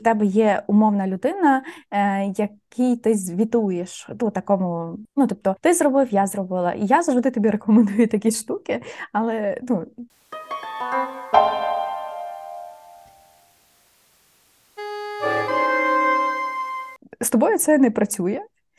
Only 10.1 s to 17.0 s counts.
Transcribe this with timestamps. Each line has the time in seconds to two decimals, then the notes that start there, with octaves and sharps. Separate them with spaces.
10.32 D#5
10.51 C#6
10.63 A5
10.80 B3
10.92 C4
11.33 D5 D#5 F5 G5 A5 C6
14.78 G#4
15.22 D2 A2 D5
15.48 C#4 D#4 C5 C6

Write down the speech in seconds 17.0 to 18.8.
з тобою це не працює.